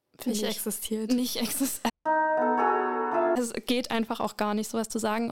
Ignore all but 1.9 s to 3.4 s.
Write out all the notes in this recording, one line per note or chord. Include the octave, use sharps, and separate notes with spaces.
D#4
B3 A4
F#4 G#4 A4 C#5
D4 F4 E5 F5